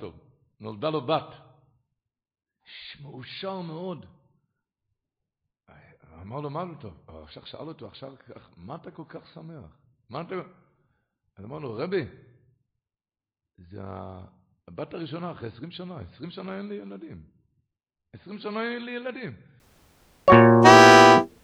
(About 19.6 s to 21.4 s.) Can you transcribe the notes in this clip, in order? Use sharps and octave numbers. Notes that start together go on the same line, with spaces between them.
A#2 F#4 C#5
B3 E4 G4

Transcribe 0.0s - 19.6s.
טוב, נולדה לו בת, מאושר מאוד. אמר לו, מה טוב? עכשיו שאל אותו, עכשיו, מה אתה כל כך שמח? מה אתה... אז אמר לו, רבי, זה הבת הראשונה אחרי עשרים שנה, עשרים שנה אין לי ילדים. עשרים שנה אין לי ילדים.